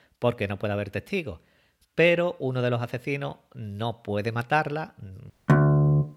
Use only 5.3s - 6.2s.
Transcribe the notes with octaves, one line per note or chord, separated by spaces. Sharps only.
D2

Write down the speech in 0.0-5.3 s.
porque no puede haber testigos. Pero uno de los asesinos no puede matarla,